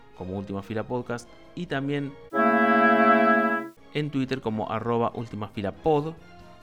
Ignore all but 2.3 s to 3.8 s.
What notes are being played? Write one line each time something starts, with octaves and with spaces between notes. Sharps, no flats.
C#3 A3 A#3 E4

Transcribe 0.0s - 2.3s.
como Última Fila Podcast y también